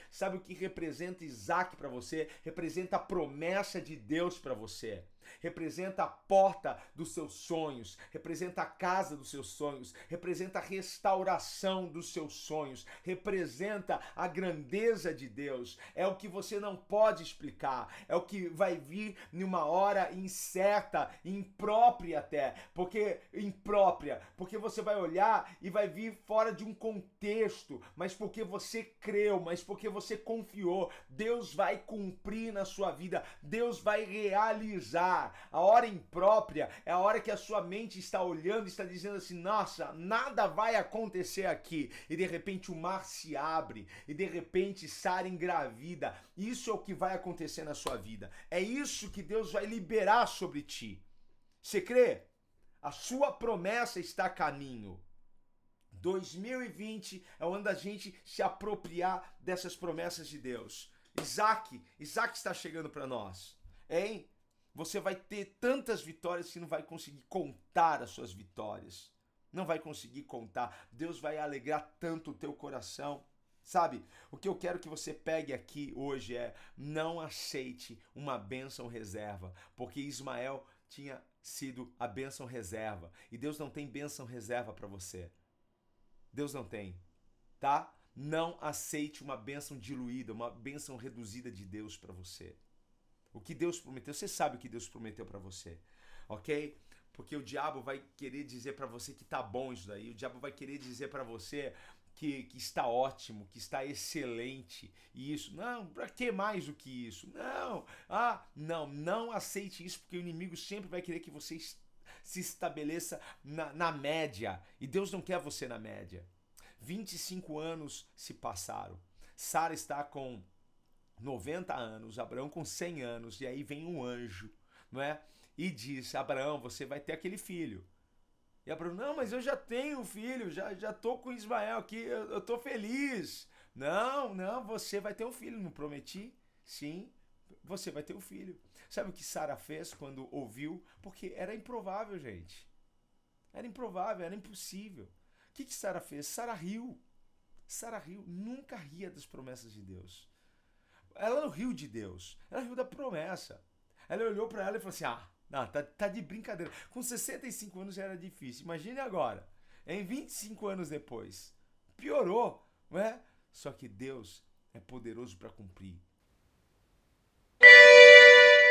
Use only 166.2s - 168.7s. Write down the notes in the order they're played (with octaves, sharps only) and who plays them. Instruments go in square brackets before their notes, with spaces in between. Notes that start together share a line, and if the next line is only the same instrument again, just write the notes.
[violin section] B4 D5 [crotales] B6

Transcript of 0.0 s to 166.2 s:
Sabe o que representa Isaac para você? Representa a promessa de Deus para você representa a porta dos seus sonhos, representa a casa dos seus sonhos, representa a restauração dos seus sonhos, representa a grandeza de Deus. É o que você não pode explicar, é o que vai vir numa hora incerta, imprópria até, porque imprópria, porque você vai olhar e vai vir fora de um contexto, mas porque você creu, mas porque você confiou, Deus vai cumprir na sua vida, Deus vai realizar a hora imprópria é a hora que a sua mente está olhando está dizendo assim: nossa, nada vai acontecer aqui. E de repente o mar se abre, e de repente Sara engravida. Isso é o que vai acontecer na sua vida. É isso que Deus vai liberar sobre ti. Você crê? A sua promessa está a caminho. 2020 é o ano da gente se apropriar dessas promessas de Deus. Isaac, Isaac está chegando para nós. Hein? Você vai ter tantas vitórias que não vai conseguir contar as suas vitórias. Não vai conseguir contar. Deus vai alegrar tanto o teu coração. Sabe, o que eu quero que você pegue aqui hoje é não aceite uma bênção reserva, porque Ismael tinha sido a bênção reserva e Deus não tem bênção reserva para você. Deus não tem, tá? Não aceite uma bênção diluída, uma bênção reduzida de Deus para você. O que Deus prometeu, você sabe o que Deus prometeu para você, ok? Porque o diabo vai querer dizer para você que tá bom isso daí, o diabo vai querer dizer para você que, que, está ótimo, que está excelente. E isso, não, para que mais do que isso? Não, ah, não, não aceite isso, porque o inimigo sempre vai querer que você se estabeleça na, na média. E Deus não quer você na média. 25 anos se passaram. Sara está com 90 anos, Abraão com 100 anos, e aí vem um anjo, não é? E diz: Abraão, você vai ter aquele filho. E Abraão, não, mas eu já tenho filho, já, já tô com Ismael aqui, eu, eu tô feliz. Não, não, você vai ter um filho, não prometi? Sim, você vai ter um filho. Sabe o que Sara fez quando ouviu? Porque era improvável, gente. Era improvável, era impossível. O que, que Sara fez? Sara riu. Sara riu, nunca ria das promessas de Deus. Ela não riu de Deus, ela riu da promessa. Ela olhou para ela e falou assim: Ah, não, tá, tá de brincadeira. Com 65 anos já era difícil. Imagine agora, em 25 anos depois. Piorou, não é? Só que Deus é poderoso para cumprir.